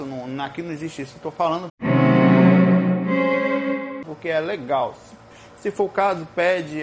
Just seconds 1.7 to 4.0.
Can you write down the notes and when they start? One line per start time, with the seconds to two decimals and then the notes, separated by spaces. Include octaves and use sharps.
1.83 C3 D#3 F#3 A3 C#4 F#4
3.05 G#3 C#4 C5